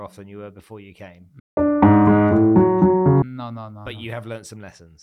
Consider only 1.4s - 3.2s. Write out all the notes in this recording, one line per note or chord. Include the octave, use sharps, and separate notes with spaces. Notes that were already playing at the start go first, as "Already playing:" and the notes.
D4
G#2
G#3
A2
F#3
F#3
C#3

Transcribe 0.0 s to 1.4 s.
off than you were before you came.